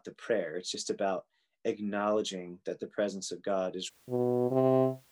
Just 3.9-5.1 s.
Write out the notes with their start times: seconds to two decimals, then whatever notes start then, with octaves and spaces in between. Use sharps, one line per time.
4.10 B2
4.51 C3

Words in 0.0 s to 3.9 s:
the prayer, it's just about acknowledging that the presence of God is